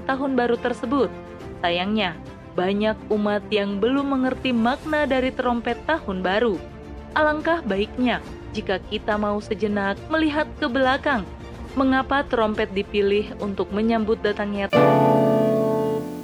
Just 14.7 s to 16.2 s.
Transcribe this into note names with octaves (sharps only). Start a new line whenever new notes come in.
F2 C#3 A3 B3 D4 D5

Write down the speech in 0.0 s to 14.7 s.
tahun baru tersebut. Sayangnya, banyak umat yang belum mengerti makna dari trompet tahun baru. Alangkah baiknya jika kita mau sejenak melihat ke belakang Mengapa trompet dipilih untuk menyambut datangnya